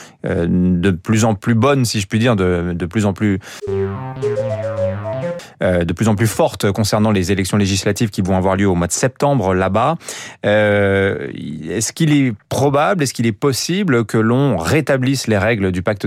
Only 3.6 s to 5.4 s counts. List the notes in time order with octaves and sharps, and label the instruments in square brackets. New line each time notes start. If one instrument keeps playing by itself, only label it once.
[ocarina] G#4
[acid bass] G2 [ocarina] G4
[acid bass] C3
C3
[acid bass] A#2 [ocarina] G#4
[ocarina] C5
[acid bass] A#2
[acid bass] G#2 [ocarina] E5
[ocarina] C#5
[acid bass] G2 [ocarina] C#5
[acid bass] G#2
[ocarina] E5
[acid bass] C3
[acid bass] F3 [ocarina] C5